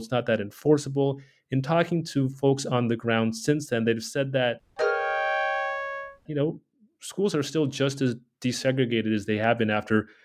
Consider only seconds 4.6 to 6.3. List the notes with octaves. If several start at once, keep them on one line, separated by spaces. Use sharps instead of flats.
G#4 A#4 B4 C#5 D#5 G5 F6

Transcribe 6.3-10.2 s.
you know, schools are still just as desegregated as they have been after